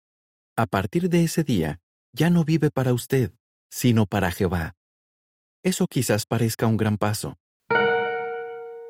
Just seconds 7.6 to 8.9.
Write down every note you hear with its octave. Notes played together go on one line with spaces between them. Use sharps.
A#4 F#5